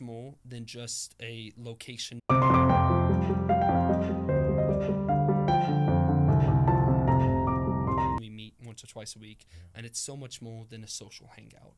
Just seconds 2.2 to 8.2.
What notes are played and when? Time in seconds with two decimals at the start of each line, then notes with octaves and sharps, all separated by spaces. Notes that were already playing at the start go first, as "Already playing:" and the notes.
2.30 C3 D6
2.42 C6
2.50 F2 D6
2.69 F2 G5
2.90 F3
3.09 G3
3.30 G3
3.49 G3 F5
3.62 G5
3.69 F2
3.75 F5
3.89 G3 D#5
4.09 G3
4.29 D2 C5
4.49 G3
4.58 D#5
4.69 G3 D5
4.89 G3
5.08 D3 F5
5.28 G3
5.48 F3 G5
5.68 D3
5.88 F2
6.08 D3
6.28 C2
6.48 C2
6.68 F3 A5
6.88 C3
7.07 F1 A#5
7.28 F1
7.47 F1 D6
7.67 G3
7.87 C2 C6
7.98 A#5